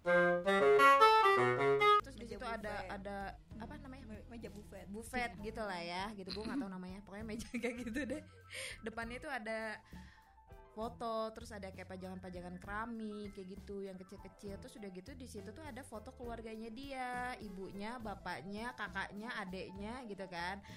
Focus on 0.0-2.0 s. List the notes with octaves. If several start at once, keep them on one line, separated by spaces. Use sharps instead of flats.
F3
G3
C#3
C#4
A4
G4
B2
C#3
G#4